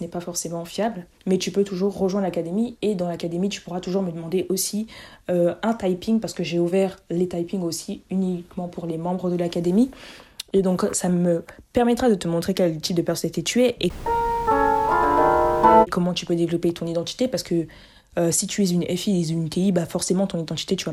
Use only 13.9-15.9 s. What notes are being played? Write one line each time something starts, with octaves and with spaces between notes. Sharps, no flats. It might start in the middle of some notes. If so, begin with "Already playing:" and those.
A#4 A#5
C#4 A4
F4 G#4 F5 B5
D3
D#3
A3 E4 A4 B4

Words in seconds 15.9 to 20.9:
comment tu peux développer ton identité parce que euh, si tu es une FI et une TI, bah forcément ton identité, tu vas